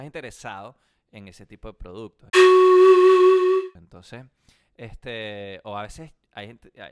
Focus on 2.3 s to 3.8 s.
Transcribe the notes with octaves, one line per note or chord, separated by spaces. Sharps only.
F#4